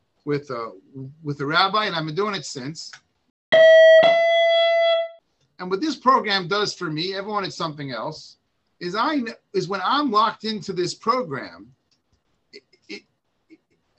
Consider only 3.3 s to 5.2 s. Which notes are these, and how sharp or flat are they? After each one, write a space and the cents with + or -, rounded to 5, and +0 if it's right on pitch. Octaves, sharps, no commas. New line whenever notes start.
E5 -35
E5 +30